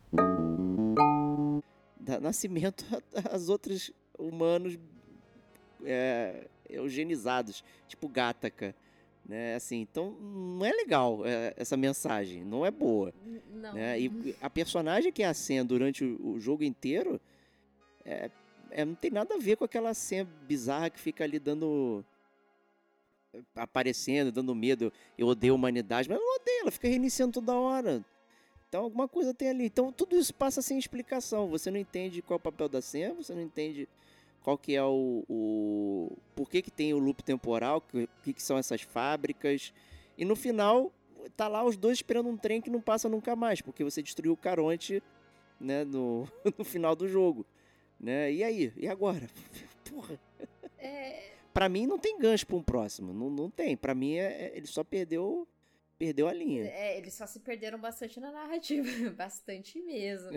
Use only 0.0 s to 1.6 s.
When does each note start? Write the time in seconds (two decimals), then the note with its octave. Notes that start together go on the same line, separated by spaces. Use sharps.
0.13 E2
0.18 F#2 D4 A4 E5
0.37 E2
0.57 F#2
0.77 A2
0.97 D3 A4 F#5 A5
1.37 D3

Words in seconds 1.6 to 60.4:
dá nascimento às outros humanos é, eugenizados, tipo Gataca. Né, assim, então não é legal é, essa mensagem, não é boa. Não. Né? E a personagem que é a Sam durante o, o jogo inteiro é, é, não tem nada a ver com aquela Sam bizarra que fica ali dando aparecendo, dando medo, eu odeio a humanidade, mas ela não ela fica reiniciando toda hora. Então alguma coisa tem ali. Então tudo isso passa sem explicação. Você não entende qual é o papel da cena, você não entende qual que é o, o por que, que tem o loop temporal, o que, que são essas fábricas. E no final tá lá os dois esperando um trem que não passa nunca mais, porque você destruiu o Caronte, né, no, no final do jogo, né? E aí? E agora? Porra. É, para mim não tem gancho para um próximo. Não, não tem. Para mim é, é, ele só perdeu perdeu a linha. É, eles só se perderam bastante na narrativa, bastante mesmo.